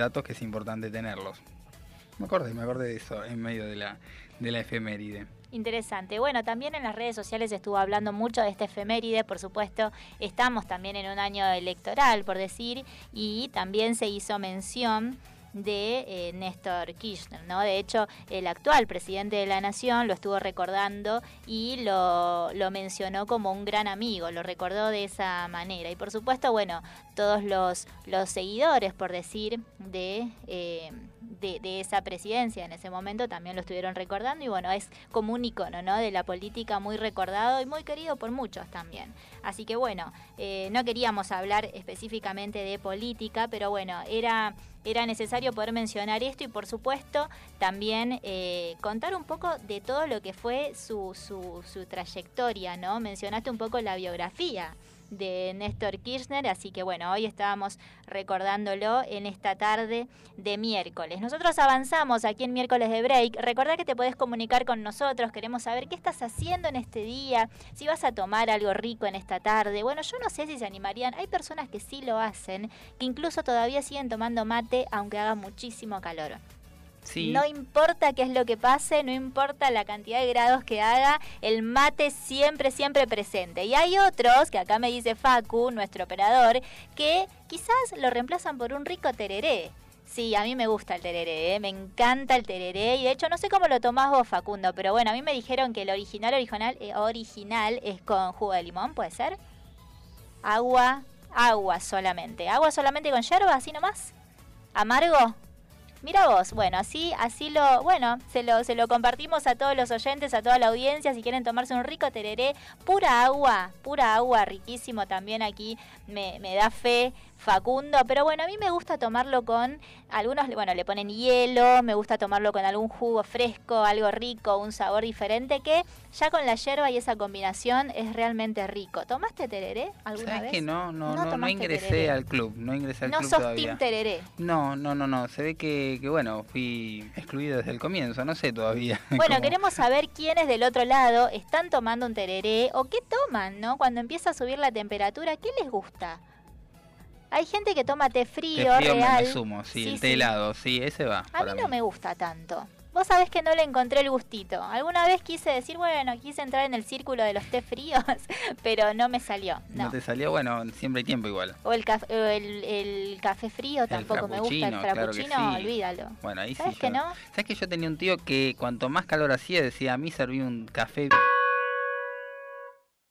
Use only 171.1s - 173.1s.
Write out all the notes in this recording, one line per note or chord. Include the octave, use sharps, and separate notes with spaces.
B4 C#5